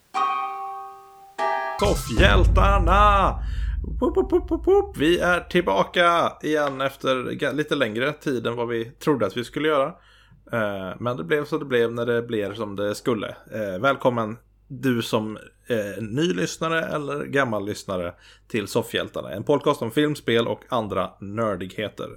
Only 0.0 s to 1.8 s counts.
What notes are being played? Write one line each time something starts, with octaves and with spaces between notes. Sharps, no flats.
G4 G5 C#6 D#6
G4 E5 G#5 A#5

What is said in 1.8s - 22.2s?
Soffhjältarna! Vi är tillbaka igen efter lite längre tid än vad vi trodde att vi skulle göra. Eh, men det blev så det blev när det blev som det skulle. Eh, välkommen du som eh, ny lyssnare eller gammal lyssnare till Soffhjältarna. En podcast om filmspel och andra nördigheter.